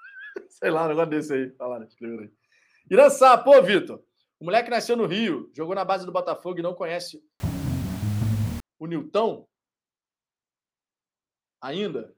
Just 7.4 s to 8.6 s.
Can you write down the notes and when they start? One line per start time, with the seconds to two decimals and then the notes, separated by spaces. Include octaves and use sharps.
7.43 F2 D#3 F#3 C#4
7.66 F2 C3 A#3
7.84 F#2 A#2
8.02 G#2
8.21 A#1 G#2 A3 A#3
8.43 D#1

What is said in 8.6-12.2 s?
o Nilton? Ainda?